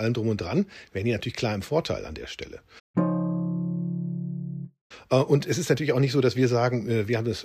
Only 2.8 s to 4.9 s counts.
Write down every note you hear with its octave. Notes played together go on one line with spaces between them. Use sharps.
C#3 F3 D#4 C#5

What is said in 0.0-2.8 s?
allem drum und dran, wären die natürlich klar im Vorteil an der Stelle.